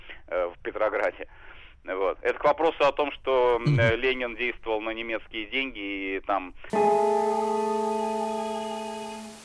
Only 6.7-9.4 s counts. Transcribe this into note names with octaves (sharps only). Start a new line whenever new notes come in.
A3 G#4